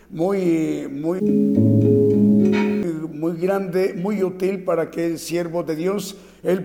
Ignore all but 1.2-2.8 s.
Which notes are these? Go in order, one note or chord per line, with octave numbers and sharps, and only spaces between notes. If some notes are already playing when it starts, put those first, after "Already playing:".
Already playing: G#3 G#4
C#4
A2
G#4
G#3
F#4